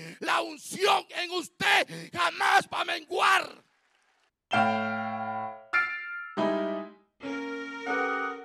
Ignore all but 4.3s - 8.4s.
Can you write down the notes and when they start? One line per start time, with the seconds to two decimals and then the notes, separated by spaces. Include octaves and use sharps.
4.51 A2 F5 G5 E7 G7
5.73 E6 F6 A6 C7 D7
6.37 G3 G#3 D#4 E4
7.23 A#3 C#4 A#4
7.86 C#4 G4 A4 B4 F#5 D#6